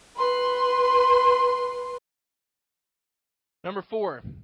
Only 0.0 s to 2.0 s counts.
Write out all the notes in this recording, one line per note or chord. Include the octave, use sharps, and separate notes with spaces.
B4 C6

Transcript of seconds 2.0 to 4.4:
Number four,